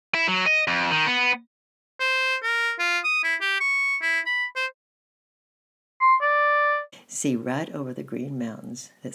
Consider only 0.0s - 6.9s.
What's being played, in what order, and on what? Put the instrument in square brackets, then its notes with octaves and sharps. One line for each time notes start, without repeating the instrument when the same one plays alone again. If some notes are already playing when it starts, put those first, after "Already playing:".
[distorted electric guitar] E4
F#3
D#5
F2
D#3
B3
[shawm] C5
A#4
F4
D#6
E4
G4
C#6
E4
B5
C5
[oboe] C6
D5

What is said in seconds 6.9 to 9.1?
see right over the green mountains that